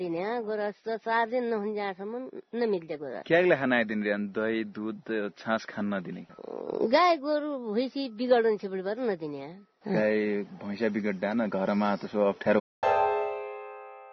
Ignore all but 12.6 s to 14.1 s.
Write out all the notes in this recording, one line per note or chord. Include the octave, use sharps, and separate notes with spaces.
G#4 C5 D5 E5 G5 A5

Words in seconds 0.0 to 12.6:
दिने गोरस त चार दिन नहुन्जेसम्म नमिल्ने गोरस। क्यागले खाना दिने दही दुध छास खान नदिने। गाई गोरु भुइँसी बिगाड्नु छिपबाट नदिने गाई भैँसा बिगड्दा न घरमा त्यसो अप्ठ्यारो